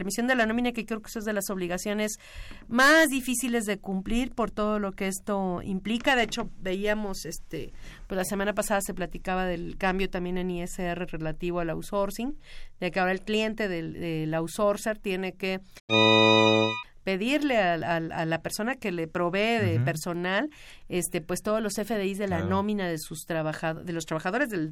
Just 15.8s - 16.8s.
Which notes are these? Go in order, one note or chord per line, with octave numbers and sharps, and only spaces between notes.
A2 B5 D#6